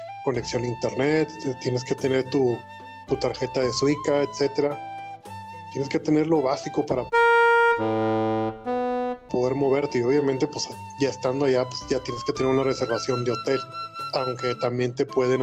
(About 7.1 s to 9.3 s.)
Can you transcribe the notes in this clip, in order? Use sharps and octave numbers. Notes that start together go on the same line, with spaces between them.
A#4
A2
B3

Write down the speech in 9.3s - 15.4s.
poder moverte y obviamente pues ya estando allá pues ya tienes que tener una reservación de hotel, aunque también te pueden